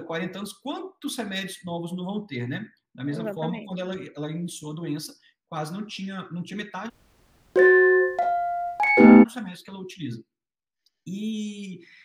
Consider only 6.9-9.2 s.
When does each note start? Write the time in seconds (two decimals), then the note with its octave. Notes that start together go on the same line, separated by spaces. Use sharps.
7.56 F#4 C5 A6
8.19 F5
8.80 G#5 C#7
8.97 A3 B3 D#4 G4 B4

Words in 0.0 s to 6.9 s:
40 anos, quantos remédios novos não vão ter, né? Da mesma Exatamente. forma, quando ela, ela iniciou a doença, quase não tinha, não tinha metade